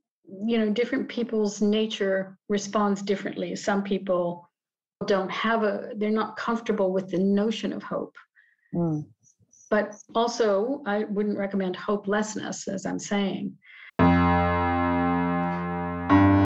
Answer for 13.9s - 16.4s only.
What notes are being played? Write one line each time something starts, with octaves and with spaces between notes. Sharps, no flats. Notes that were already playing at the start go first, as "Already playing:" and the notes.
F2
G2